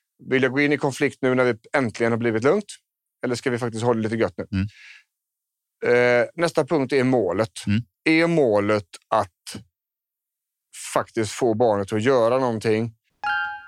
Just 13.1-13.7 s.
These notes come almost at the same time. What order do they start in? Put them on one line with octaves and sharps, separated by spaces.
G#5 F6 G6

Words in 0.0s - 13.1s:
Vill jag gå in i konflikt nu när vi äntligen har blivit lugnt? Eller ska vi faktiskt det lite gött nu? Mm. Eh, nästa punkt är målet. Mm. Är målet att faktiskt få barnet att göra någonting